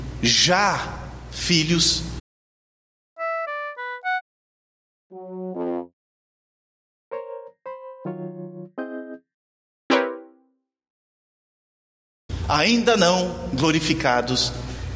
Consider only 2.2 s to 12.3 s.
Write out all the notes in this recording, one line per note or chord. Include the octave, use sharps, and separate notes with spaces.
E5
D5
B4
F#5
F#3
F2
A#4 C5 C#5 A#5
C5 B5
D#3 F#3 F4 C#5
C4 E4 G#4 D#5 G6
C4 E4 G4 A#4 B4 C#5